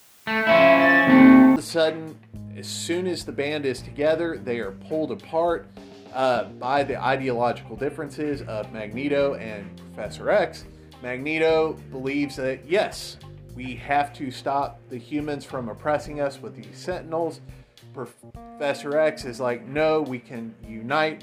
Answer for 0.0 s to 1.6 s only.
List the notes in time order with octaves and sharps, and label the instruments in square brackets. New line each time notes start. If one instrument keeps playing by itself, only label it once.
[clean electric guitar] A3
[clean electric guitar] F3 C#4 E4 [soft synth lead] E5
[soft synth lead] A6
[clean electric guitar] D#2 A3 [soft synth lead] C4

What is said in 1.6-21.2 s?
a sudden, as soon as the band is together, they are pulled apart uh, by the ideological differences of Magneto and Professor X. Magneto believes that yes, we have to stop the humans from oppressing us with these sentinels. Professor X is like, no, we can unite,